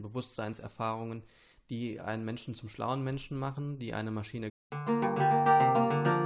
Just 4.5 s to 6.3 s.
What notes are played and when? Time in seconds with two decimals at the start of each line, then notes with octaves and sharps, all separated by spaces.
4.72 D3
4.86 A#3 F4
5.02 G2
5.16 D3 G3
5.31 A#3
5.46 G4 A#4 D5
5.60 C3
5.75 A#3 F4
5.90 D3
6.05 F3 D4 A#4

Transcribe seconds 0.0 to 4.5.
Bewusstseinserfahrungen, die einen Menschen zum schlauen Menschen machen, die eine Maschine